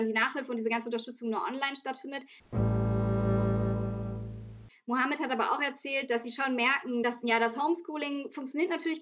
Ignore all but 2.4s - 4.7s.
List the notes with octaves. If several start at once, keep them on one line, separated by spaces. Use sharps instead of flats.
A1 G3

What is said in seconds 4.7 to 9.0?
Mohammed hat aber auch erzählt, dass sie schon merken, dass ja das Homeschooling funktioniert natürlich